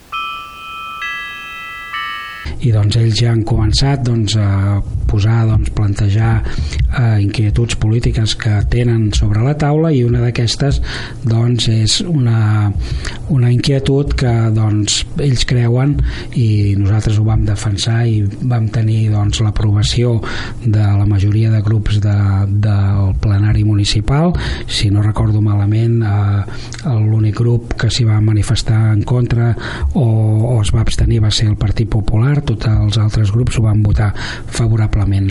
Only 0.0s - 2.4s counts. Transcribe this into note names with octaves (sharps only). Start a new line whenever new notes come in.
D6 E6 D#7 G7
G#6 B6 E7 G7
D6 E6 A6 A#6 C#7 F#7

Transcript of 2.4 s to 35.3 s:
i doncs ells ja han començat doncs, a posar, doncs, plantejar eh, inquietuds polítiques que tenen sobre la taula i una d'aquestes doncs, és una, una inquietud que doncs, ells creuen i nosaltres ho vam defensar i vam tenir doncs, l'aprovació de la majoria de grups de, del plenari municipal. Si no recordo malament eh, l'únic grup que s'hi va manifestar en contra o, o es va abstenir va ser el Partit Popular. Tots els altres grups ho van votar favorablement.